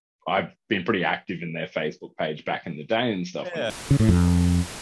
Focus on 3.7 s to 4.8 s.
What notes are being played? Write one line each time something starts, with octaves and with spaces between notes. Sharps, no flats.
C#3
A2
F2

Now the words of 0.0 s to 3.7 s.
I've been pretty active in their Facebook page back in the day and stuff Yeah,